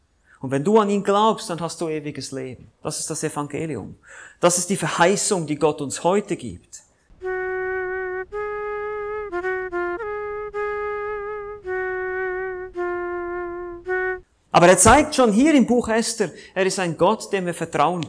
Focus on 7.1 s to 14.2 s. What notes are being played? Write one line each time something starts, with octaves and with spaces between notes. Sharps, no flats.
F#4
G#4
F4
F#4
F4
A#4
G#4
G#4
F#4
F4
F#4